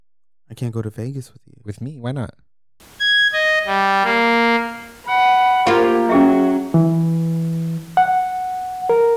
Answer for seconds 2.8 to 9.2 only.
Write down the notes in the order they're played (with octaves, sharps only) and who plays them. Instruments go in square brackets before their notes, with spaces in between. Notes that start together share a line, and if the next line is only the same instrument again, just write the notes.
[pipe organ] G#6
D#5
G3
A#3
[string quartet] F#5 B5
[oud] A#3 F4 [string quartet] G4
[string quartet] F#3 [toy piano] C#4 G#4 E5
[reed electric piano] E3
F#5
A#4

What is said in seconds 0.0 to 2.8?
I can't go to Vegas with you with me. Why not?